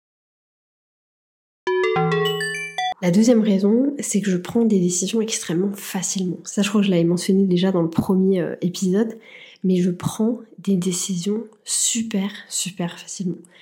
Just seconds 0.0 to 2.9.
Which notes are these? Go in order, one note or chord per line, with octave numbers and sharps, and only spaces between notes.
F#4
A4
E3
G#4
F#7
A6
D7
F#5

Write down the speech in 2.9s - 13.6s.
La deuxième raison, c'est que je prends des décisions extrêmement facilement. Ça, je crois que je l'avais mentionné déjà dans le premier euh, épisode, mais je prends des décisions super, super facilement.